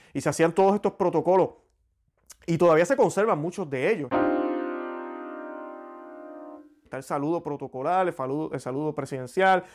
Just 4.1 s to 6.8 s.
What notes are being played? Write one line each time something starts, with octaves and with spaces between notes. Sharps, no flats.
C4 D4 D#4 F4 G4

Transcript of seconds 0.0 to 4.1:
Y se hacían todos estos protocolos. Y todavía se conservan muchos de ellos.